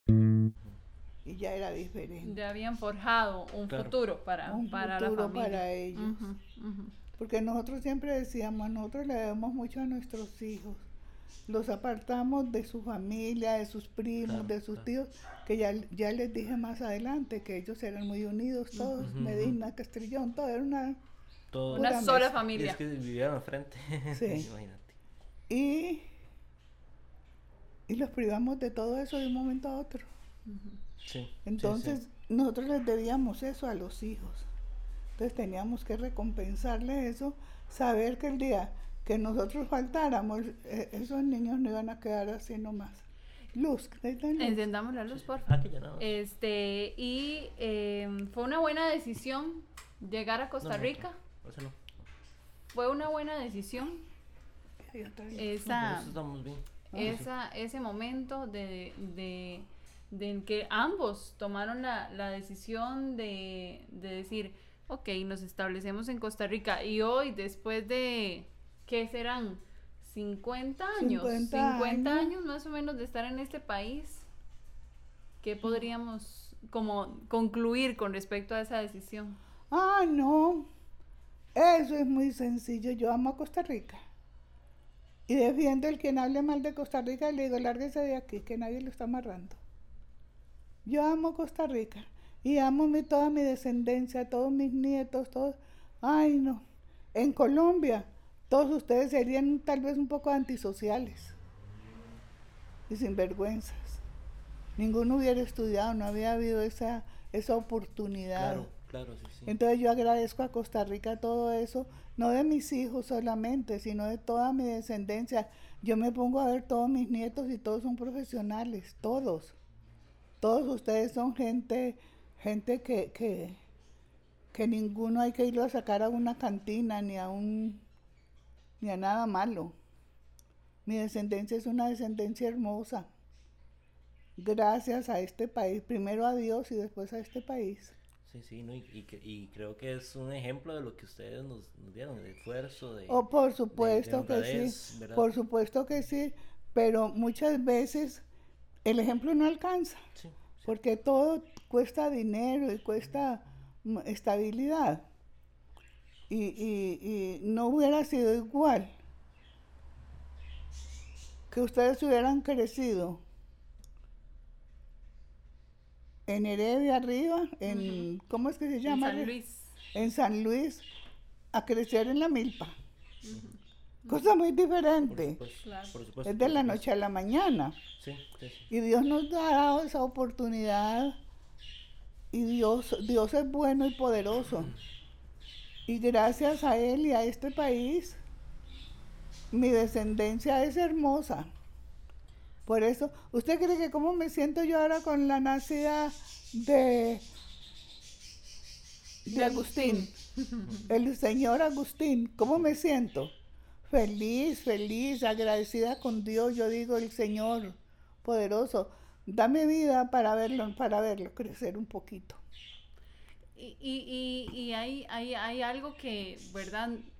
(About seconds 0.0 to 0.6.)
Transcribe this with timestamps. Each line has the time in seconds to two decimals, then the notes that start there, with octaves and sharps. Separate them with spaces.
0.09 A2